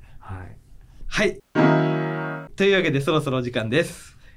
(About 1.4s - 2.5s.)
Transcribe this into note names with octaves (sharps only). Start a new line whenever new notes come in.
D#3 F#3 A#3 C#4 D#4 E4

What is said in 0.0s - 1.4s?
はい。はい。